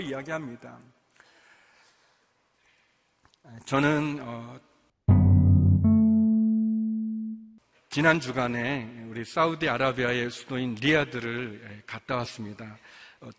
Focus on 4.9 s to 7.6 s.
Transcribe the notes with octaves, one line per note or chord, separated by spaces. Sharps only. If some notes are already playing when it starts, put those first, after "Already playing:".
G1 F#2 B3
A3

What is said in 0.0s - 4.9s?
이야기합니다. 저는 어,